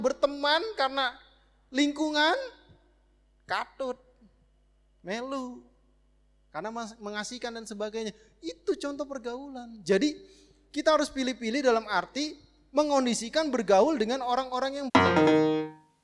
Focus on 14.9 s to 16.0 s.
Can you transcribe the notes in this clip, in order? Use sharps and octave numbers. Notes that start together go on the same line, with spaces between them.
F#2
F3
D#3
D#3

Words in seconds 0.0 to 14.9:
berteman, karena lingkungan, katut, melu, karena mengasihkan dan sebagainya. Itu contoh pergaulan. Jadi kita harus pilih-pilih dalam arti mengondisikan bergaul dengan orang-orang yang